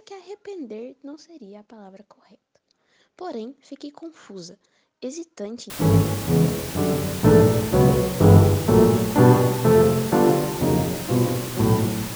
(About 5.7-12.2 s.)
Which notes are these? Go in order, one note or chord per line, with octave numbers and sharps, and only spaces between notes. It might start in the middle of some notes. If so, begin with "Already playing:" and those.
G#1 G2 E3 A3 C#4
E2 C#3 E3 G#3
F#2 D3 G3
A#1 G#2 E3 A3 D4
C#2 B2 F#3 B3
G1 G2 E3 G#3
A#1 A#2 F#3 A3
B2 G3 B3 D4
F2 C3 F3 A3
D3 G3 B3 D4 F4
F2 C#3 F#3 A#3 D#4
B2 G3 C4 F4
B1 A2 F#3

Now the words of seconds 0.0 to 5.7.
que arrepender não seria a palavra correta. Porém, fiquei confusa, hesitante